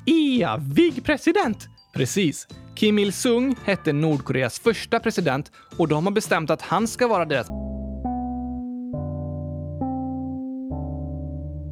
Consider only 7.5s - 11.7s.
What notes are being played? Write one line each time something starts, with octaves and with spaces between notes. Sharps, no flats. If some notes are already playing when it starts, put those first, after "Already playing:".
Already playing: C2 C3 G#3
B3
F2 D3
C4
D#2 D3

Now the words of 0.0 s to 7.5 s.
Evig president? Precis. Kim Il-Sung hette Nordkoreas första president och de har bestämt att han ska vara deras